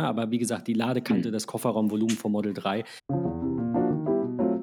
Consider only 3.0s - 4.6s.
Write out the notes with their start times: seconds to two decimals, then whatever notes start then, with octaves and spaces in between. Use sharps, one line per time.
3.09 C#3 F3
3.25 E2
3.42 C3 E3
3.58 A#2
3.74 F3 A#3 D4 F#4
3.90 D#3
4.06 G3 B3 E4 G4
4.22 B2
4.39 F#3 A3 C4 F4